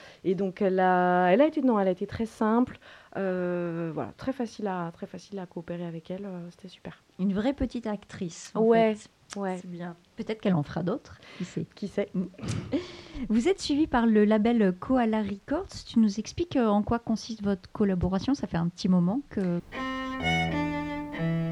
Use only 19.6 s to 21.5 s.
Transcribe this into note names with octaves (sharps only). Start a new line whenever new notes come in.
C4
E2 F#5
D4
E3